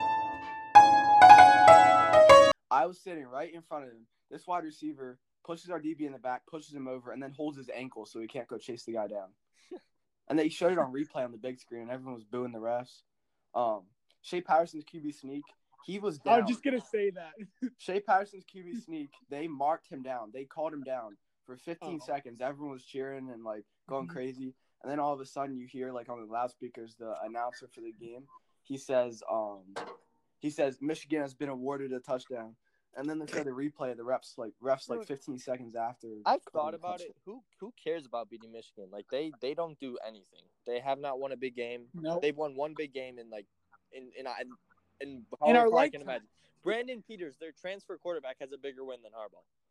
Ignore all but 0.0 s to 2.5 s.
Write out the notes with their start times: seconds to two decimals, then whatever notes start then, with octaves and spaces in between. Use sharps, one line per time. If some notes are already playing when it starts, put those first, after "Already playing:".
Already playing: A5
0.75 G#5
1.22 F#5
1.29 G#5
1.38 F#5
1.68 E5
2.13 D#5
2.29 C#5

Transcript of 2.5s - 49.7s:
I was sitting right in front of him. This wide receiver pushes our DB in the back, pushes him over, and then holds his ankle so he can't go chase the guy down. and they showed it on replay on the big screen, and everyone was booing the refs. Um, Shea Patterson's QB sneak, he was I down. was just gonna say that. Shea Patterson's QB sneak, they marked him down. They called him down for 15 Oh. seconds. Everyone was cheering and like going Mhm. crazy, and then all of a sudden you hear like on the loudspeakers the announcer for the game. He says, um, he says Michigan has been awarded a touchdown, and then they show the replay of the refs like refs like 15 seconds after. I've thought about it. Who who cares about beating Michigan? Like they they don't do anything. They have not won a big game. No, They've won one big game in like in in in, in, In our however I can imagine. Brandon Peters, their transfer quarterback, has a bigger win than Harbaugh,